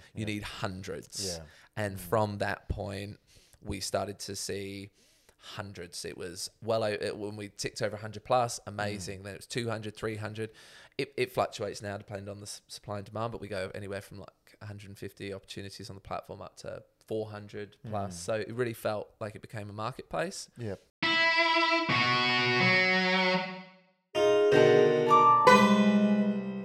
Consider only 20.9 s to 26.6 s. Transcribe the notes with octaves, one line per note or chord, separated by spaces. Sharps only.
E4
B2 F#4
F#3
D#4 F4 G#4
B2 D3 D#3 C5 F#5 A5
D5 A5 A#5 D6
C2 G#3 B4 C5 B5